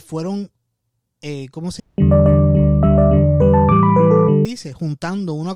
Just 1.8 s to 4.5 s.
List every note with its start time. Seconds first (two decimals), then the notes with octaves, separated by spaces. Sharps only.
1.98 E2 D3 G3
2.11 D5
2.26 E2 D3 G3 D5
2.55 D2 D3 G3
2.83 D2 D3 G3 E5
2.98 D5
3.11 E2 D3 G3
3.40 E2 D3 G3 B4
3.54 A5
3.69 A2 E3 G3 D6
3.83 B5
3.96 A2 E3 G3 B4
4.11 A4
4.27 D3 G3